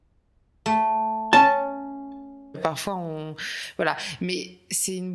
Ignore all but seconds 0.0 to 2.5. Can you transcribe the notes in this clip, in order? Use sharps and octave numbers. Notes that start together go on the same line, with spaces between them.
A3
C#4 A5